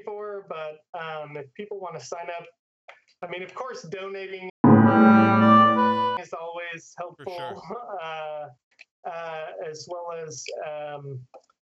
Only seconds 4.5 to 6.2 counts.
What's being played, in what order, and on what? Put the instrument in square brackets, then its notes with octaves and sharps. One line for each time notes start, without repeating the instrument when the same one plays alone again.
[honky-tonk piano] A2 B3 G#4
[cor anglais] G3
D5
B4